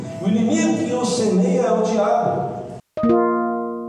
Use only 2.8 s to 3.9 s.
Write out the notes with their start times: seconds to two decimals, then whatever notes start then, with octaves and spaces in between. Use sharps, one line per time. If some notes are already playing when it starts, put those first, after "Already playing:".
2.97 D#5
3.03 A#3
3.09 F4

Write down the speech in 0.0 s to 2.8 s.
O inimigo que os semeia é o diabo.